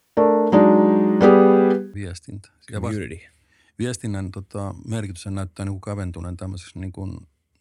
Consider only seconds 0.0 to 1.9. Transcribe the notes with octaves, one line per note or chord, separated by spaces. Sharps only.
A3 D4 A#4
F#3 G#3 D4 D#4
G3 B3 G4 G#4